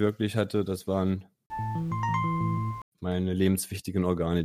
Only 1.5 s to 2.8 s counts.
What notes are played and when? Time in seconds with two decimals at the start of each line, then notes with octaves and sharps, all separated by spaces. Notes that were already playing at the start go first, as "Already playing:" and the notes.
Already playing: A5
1.59 A2
1.75 E3
1.92 A2 C6
2.03 A#5
2.09 E3
2.14 C6
2.24 E3
2.41 A2
2.57 A2